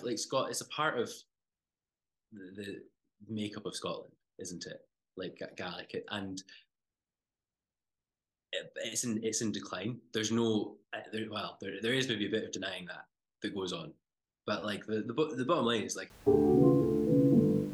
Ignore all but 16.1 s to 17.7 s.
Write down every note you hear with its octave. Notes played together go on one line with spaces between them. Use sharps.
D2 G4
F#4
C#3 E3
F4
D2
C#3 E3
G1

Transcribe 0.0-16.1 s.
like Scott. It's a part of the, the makeup of Scotland, isn't it? Like Gaelic, and it's in it's in decline. There's no uh, there, well, there there is maybe a bit of denying that that goes on, but like the the, the bottom line is like